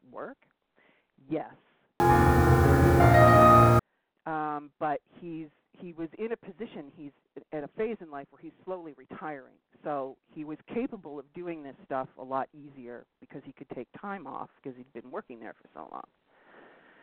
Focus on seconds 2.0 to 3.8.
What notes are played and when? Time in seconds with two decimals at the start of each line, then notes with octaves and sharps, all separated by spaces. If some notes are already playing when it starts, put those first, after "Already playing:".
Already playing: F1 F3 G#5
2.09 D#2
2.28 D#2
2.46 F1
2.64 C#3
2.82 F3
3.00 A#1 F5
3.14 A#2 D#5
3.27 D#5
3.36 A#2
3.41 D#6
3.54 A#1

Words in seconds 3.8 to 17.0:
um, but he's he was in a position. He's at a phase in life where he's slowly retiring, so he was capable of doing this stuff a lot easier because he could take time off because he'd been working there for so long.